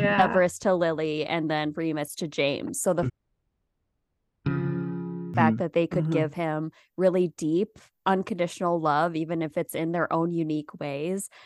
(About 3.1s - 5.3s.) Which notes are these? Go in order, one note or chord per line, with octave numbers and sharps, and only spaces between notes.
C#3 F3